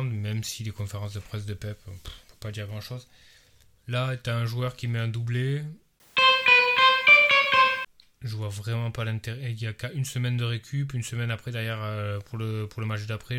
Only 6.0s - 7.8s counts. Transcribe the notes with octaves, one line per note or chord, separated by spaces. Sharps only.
C5
B4
C5
D5
C#5
C5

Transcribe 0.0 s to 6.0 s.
même si les conférences de presse de Pep, on peut pas dire grand chose. Là, tu as un joueur qui met un doublé.